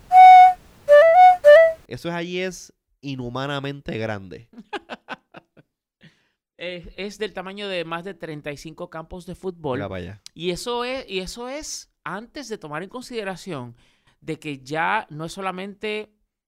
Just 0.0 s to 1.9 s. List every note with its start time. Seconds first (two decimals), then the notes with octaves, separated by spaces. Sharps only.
0.12 F#5
0.89 D5
1.02 E5
1.15 F#5
1.45 D5
1.56 E5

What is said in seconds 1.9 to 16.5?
Eso es allí es inhumanamente grande. Es, es del tamaño de más de 35 campos de fútbol. Mira para allá. Y eso es, y eso es antes de tomar en consideración de que ya no es solamente